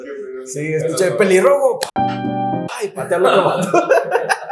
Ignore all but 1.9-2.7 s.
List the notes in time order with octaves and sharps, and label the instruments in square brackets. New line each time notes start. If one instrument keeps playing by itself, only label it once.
[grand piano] B2 G3 D4 [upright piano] G5
[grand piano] B2 G3 D4
C3 F3 D#4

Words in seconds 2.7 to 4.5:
¡Ay! Patea al otro.